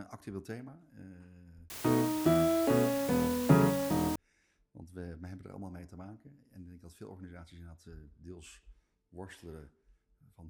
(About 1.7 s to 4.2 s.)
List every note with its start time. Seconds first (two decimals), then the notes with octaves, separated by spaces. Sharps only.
1.84 B2 A3 D#4
2.25 E2 E4
2.67 B2 A3 C#4
3.08 E1 B3
3.49 E2 C#3 F#3 A3 C#4
3.90 E1 D#4